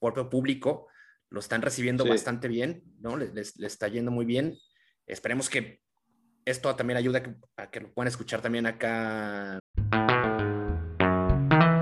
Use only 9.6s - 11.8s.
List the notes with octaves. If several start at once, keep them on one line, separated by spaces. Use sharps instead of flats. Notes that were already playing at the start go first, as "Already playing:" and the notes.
G#2
A2
B2
A2
G#2
E2
F#2
C#3
D#3
E3